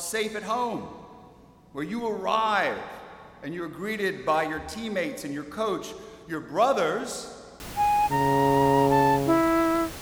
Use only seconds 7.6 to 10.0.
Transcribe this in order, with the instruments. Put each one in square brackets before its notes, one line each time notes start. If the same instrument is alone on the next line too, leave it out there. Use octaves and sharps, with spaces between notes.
[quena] G#5
[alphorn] C#3 [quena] A#5
[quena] A5
E4